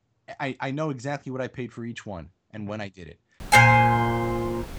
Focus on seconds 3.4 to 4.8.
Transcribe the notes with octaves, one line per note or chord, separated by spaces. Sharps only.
A#2 C5 G#5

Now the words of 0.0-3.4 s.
I I know exactly what I paid for each one and when I did it,